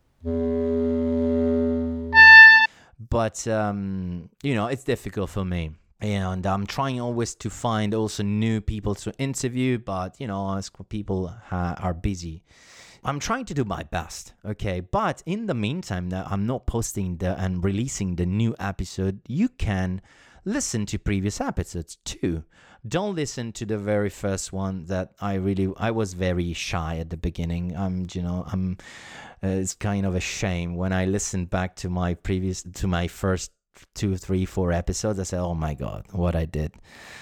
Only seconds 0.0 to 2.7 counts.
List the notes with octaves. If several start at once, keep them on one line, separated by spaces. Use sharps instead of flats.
E2
A5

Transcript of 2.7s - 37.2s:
But um, you know, it's difficult for me. And I'm trying always to find also new people to interview, but you know, people ha- are busy. I'm trying to do my best, okay? But in the meantime, that I'm not posting the and releasing the new episode, you can listen to previous episodes too. Don't listen to the very first one that I really I was very shy at the beginning. I'm you know I'm uh, it's kind of a shame when I listened back to my previous to my first two three four episodes. I said, oh my god, what I did,